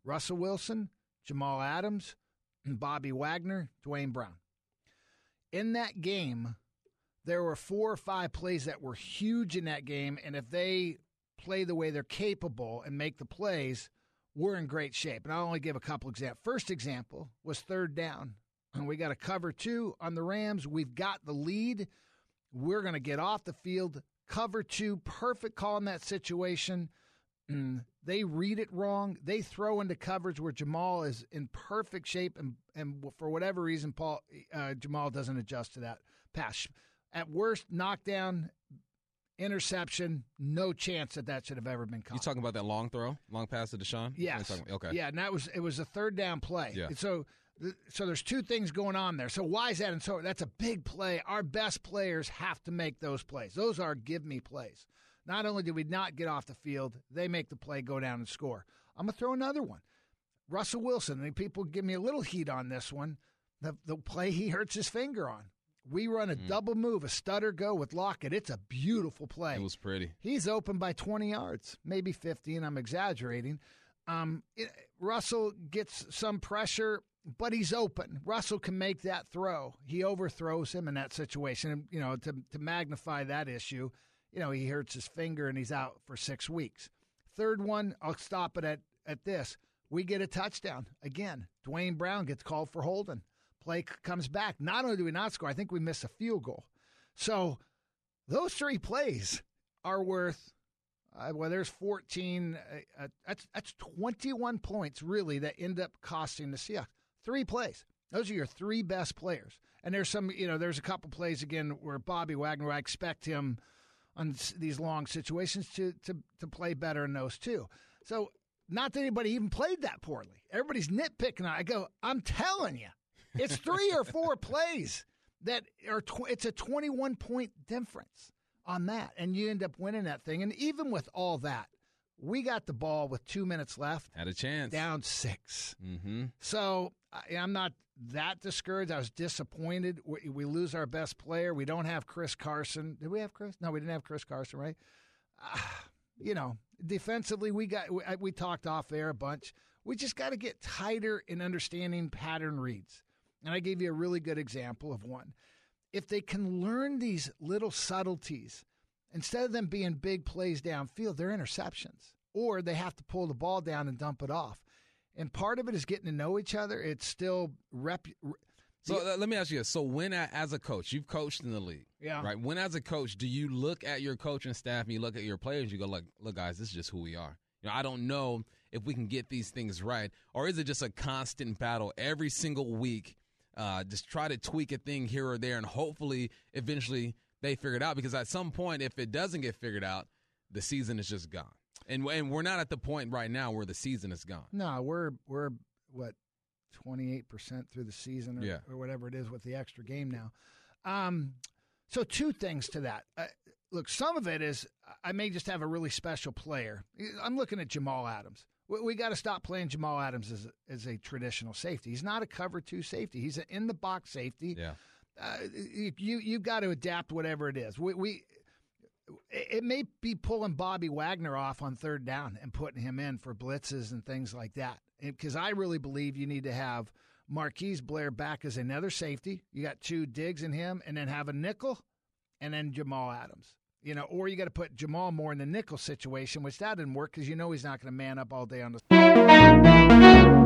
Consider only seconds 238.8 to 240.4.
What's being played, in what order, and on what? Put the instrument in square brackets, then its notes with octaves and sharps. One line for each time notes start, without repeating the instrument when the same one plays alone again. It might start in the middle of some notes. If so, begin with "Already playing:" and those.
[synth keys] F#3 [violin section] E4
[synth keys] A#3
[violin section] D#4
[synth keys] A#1
[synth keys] E3 [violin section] E4
[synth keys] A#3
[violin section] F#4
[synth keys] C#2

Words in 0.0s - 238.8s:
Russell Wilson, Jamal Adams, Bobby Wagner, Duane Brown. In that game, there were four or five plays that were huge in that game, and if they play the way they're capable and make the plays, we're in great shape. And I'll only give a couple examples. First example was third down. And we got a cover two on the Rams. We've got the lead. We're going to get off the field. Cover two, perfect call in that situation. Mm, they read it wrong. They throw into coverage where Jamal is in perfect shape, and and for whatever reason, Paul uh, Jamal doesn't adjust to that pass. At worst, knockdown, interception. No chance that that should have ever been caught. You talking about that long throw, long pass to DeSean? Yes. Okay. Yeah, and that was it was a third down play. Yeah. So so there's two things going on there. So why is that? And so that's a big play. Our best players have to make those plays. Those are give me plays. Not only did we not get off the field, they make the play, go down and score. I'm going to throw another one. Russell Wilson, and people give me a little heat on this one. The, the play he hurts his finger on. We run a mm. double move, a stutter go with Lockett. It's a beautiful play. It was pretty. He's open by 20 yards, maybe 50, and I'm exaggerating. Um, it, Russell gets some pressure, but he's open. Russell can make that throw. He overthrows him in that situation. And, you know, to, to magnify that issue, you know, he hurts his finger and he's out for six weeks. Third one, I'll stop it at, at this. We get a touchdown. Again, Duane Brown gets called for holding. Play comes back. Not only do we not score, I think we miss a field goal. So those three plays are worth, uh, well, there's 14. Uh, uh, that's, that's 21 points, really, that end up costing the Seahawks. Three plays. Those are your three best players. And there's some, you know, there's a couple plays again where Bobby Wagner, I expect him– on these long situations to, to, to play better in those too. So, not that anybody even played that poorly. Everybody's nitpicking. I go, I'm telling you, it's three or four plays that are, tw- it's a 21 point difference on that. And you end up winning that thing. And even with all that, we got the ball with two minutes left. Had a chance. Down 6 mm-hmm. So I, am not that discouraged. I was disappointed. We, we, lose our best player. We don't have Chris Carson. Did we have Chris? No, we didn't have Chris Carson, right? Uh, you know, defensively, we got we, we talked off air a bunch. We just got to get tighter in understanding pattern reads. And I gave you a really good example of one. If they can learn these little subtleties, instead of them being big plays downfield, they're interceptions, or they have to pull the ball down and dump it off. and part of it is getting to know each other. It's still rep. So uh, let me ask you this: So when, as a coach, you've coached in the league, Yeah. right? When, as a coach, do you look at your coaching staff and you look at your players? You go, "Look, look, guys, this is just who we are." You know, I don't know if we can get these things right, or is it just a constant battle every single week? Uh, just try to tweak a thing here or there, and hopefully, eventually, they figure it out. Because at some point, if it doesn't get figured out, the season is just gone. And and we're not at the point right now where the season is gone. No, we're we're what twenty eight percent through the season, or, Yeah. or whatever it is with the extra game now. Um, so two things to that. Uh, look, some of it is I may just have a really special player. I'm looking at Jamal Adams. We, we got to stop playing Jamal Adams as as a traditional safety. He's not a cover two safety. He's an in the box safety. Yeah. Uh, you you've got to adapt whatever it is. We, we it may be pulling Bobby Wagner off on third down and putting him in for blitzes and things like that. Because I really believe you need to have Marquise Blair back as another safety. You got two digs in him, and then have a nickel, and then Jamal Adams. You know, or you got to put Jamal more in the nickel situation, which that didn't work because you know he's not going to man up all day on the